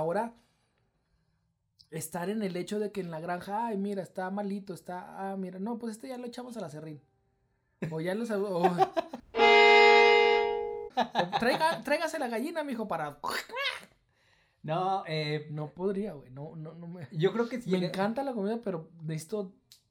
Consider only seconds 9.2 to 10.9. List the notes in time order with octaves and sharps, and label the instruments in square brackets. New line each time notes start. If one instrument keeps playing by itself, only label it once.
[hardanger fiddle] A#3 G#4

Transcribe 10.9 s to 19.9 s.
traiga, tráigase la gallina, mijo, para... No, eh, No podría, güey, no, no, no me... yo creo que Me llega- encanta la comida, pero necesito